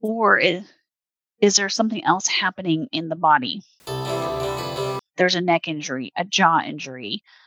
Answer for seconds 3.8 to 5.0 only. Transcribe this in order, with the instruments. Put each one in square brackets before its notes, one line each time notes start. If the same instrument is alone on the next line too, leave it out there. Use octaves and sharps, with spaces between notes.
[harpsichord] C2 A4
C3 E3 G3
D2
D3 G3
F2 B4
C3 G3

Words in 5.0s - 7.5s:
there's a neck injury, a jaw injury,